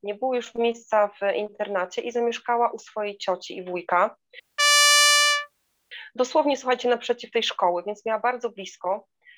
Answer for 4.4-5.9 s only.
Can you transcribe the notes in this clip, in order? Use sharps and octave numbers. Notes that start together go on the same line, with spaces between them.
D5